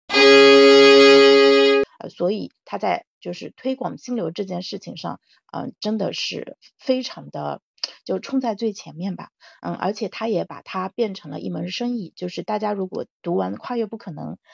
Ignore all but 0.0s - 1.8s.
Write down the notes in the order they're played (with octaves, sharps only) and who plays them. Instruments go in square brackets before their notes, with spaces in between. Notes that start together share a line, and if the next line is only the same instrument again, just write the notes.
[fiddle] C#4 G#4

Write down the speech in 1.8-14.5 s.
呃，所以他在就是推广心流这件事情上，嗯，真的是非常的。就冲在最前面吧，嗯，而且他也把它变成了一门生意。就是大家如果读完《跨越不可能》